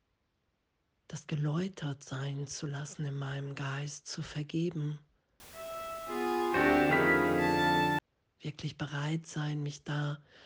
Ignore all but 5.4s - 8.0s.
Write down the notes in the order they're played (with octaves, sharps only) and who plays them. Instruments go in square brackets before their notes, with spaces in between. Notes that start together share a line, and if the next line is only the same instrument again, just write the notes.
[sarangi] E5
[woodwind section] B3 F4 [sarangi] G#4
[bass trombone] D2 [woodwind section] A3 C4 [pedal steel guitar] D4 F#4 C5 [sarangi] G4
[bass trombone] F2 [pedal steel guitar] D3 F5 B5 [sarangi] D#3 [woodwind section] A3 C#4 G#4
[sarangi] A5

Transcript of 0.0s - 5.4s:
das geläutert sein zu lassen in meinem Geist, zu vergeben,